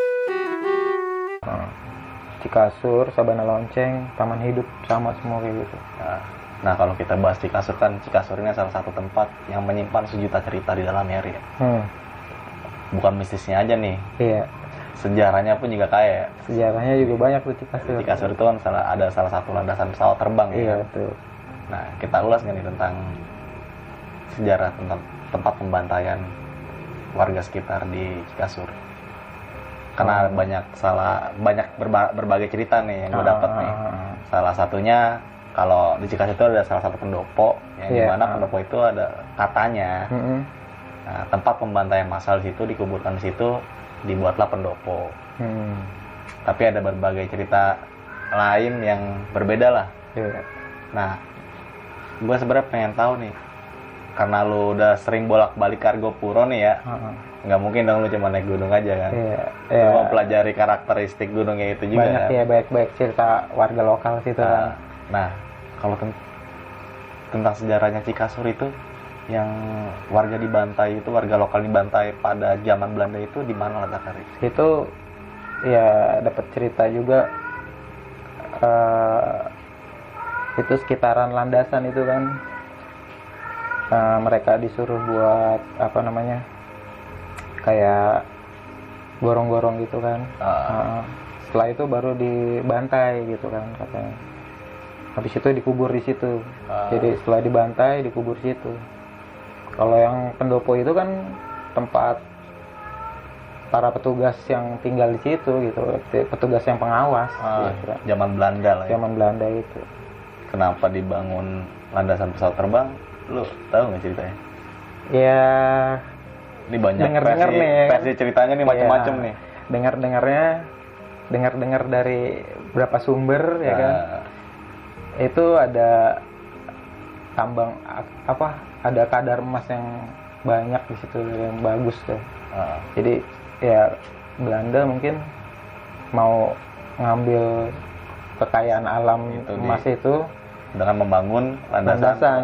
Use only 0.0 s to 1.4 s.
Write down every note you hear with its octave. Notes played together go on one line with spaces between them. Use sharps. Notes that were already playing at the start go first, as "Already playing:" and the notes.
Already playing: B4
F#4 G4
E4
F#4 G4
G4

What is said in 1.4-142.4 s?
Nah, Cikasur Sabana Lonceng Taman Hidup sama semua kayak gitu. Nah, nah, kalau kita bahas Cikasur kan Cikasur ini salah satu tempat yang menyimpan sejuta cerita di dalamnya Ri. hmm, bukan mistisnya aja nih. Iya. Sejarahnya pun juga kaya. Ya. sejarahnya juga banyak tuh Cikasur. Cikasur itu kan salah, ada salah satu landasan pesawat terbang ya. Iya kan? Nah kita ulas nih tentang sejarah tentang tempat pembantaian warga sekitar di Cikasur karena Oh. banyak salah banyak berba- berbagai cerita nih yang gue Ah, dapat ah, nih ah, ah. salah satunya kalau di Cikasur itu ada salah satu pendopo yang Iya, di mana ah. pendopo itu ada katanya Mm-mm. nah, tempat pembantaian massal di situ dikuburkan di situ dibuatlah pendopo Hmm. tapi ada berbagai cerita lain yang berbeda lah Iya. nah gue sebenarnya pengen tahu nih karena lu udah sering bolak-balik Kargo Puro nih ya nggak mungkin dong lu cuma naik gunung aja kan Iya. lu Iya. mempelajari karakteristik gunungnya itu juga Banyak kan ya baik-baik cerita warga lokal situ nah, kan. nah kalau ten- tentang sejarahnya Cikasur itu yang warga dibantai itu warga lokal dibantai pada zaman Belanda itu di mana letaknya? Itu ya dapat cerita juga eh, itu sekitaran landasan itu kan. Eh, mereka disuruh buat apa namanya kayak gorong-gorong gitu kan. Ah, Heeh. setelah itu baru dibantai gitu kan katanya. Habis itu dikubur di situ. Ah, jadi setelah dibantai dikubur di situ. Kalau yang pendopo itu kan tempat para petugas yang tinggal di situ gitu petugas yang pengawas ah, gitu kan. zaman Belanda lah ya. zaman Belanda itu kenapa dibangun landasan pesawat terbang? Lu tahu nggak ceritanya? Ya ini banyak Denger-denger versi, nih ya. versi ceritanya nih macam-macam ya, nih. Dengar dengarnya dengar dengar dari berapa sumber ya kan? Nah, itu ada tambang apa ada kadar emas yang banyak di situ yang bagus tuh. Ah, jadi ya Belanda mungkin mau ngambil kekayaan alam Itu di- emas itu dengan membangun landasan, landasan.